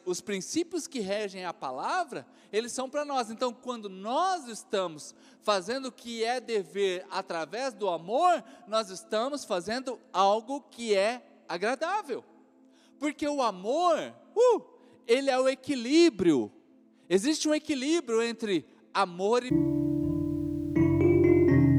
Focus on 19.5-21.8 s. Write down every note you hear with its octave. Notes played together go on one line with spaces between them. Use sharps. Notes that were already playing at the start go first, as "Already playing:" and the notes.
Already playing: D2 C#3 E3 D4 E4
G1 F2 D3
G#1 F#2 C#3 E3 D4 E4
F4 G4
D#4 F4
F2 C3 D#3 C#4 D#4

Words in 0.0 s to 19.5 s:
os princípios que regem a palavra, eles são para nós. Então, quando nós estamos fazendo o que é dever através do amor, nós estamos fazendo algo que é agradável. Porque o amor, uh, ele é o equilíbrio. Existe um equilíbrio entre amor e